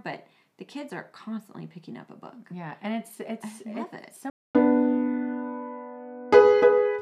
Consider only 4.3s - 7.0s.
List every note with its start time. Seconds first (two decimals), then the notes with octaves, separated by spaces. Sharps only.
4.55 B3 D4
6.32 G#4 B4
6.62 G#4 B4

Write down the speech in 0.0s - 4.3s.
but the kids are constantly picking up a book. Yeah, and it's it's it's it. so